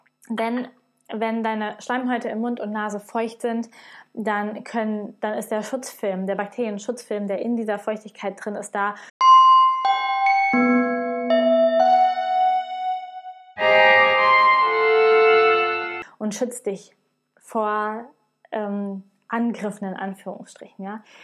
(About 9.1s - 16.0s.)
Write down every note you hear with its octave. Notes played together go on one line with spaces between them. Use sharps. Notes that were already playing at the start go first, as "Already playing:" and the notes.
C6
G5
C#7
B3
E5
F#5
G4 C5 D#5 G#5 A#5 D6
C6
F4 A4 F#5 E6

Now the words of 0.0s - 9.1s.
Denn wenn deine Schleimhäute im Mund und Nase feucht sind, dann können, dann ist der Schutzfilm, der Bakterienschutzfilm, der in dieser Feuchtigkeit drin ist, da